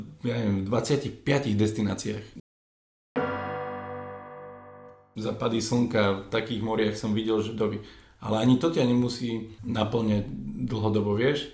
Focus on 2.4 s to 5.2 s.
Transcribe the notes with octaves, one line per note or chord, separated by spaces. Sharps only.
G1 B3 F6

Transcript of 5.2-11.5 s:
Zapady slnka v takých moriach som videl, že doby. Ale ani to ťa nemusí naplňať dlhodobo, vieš.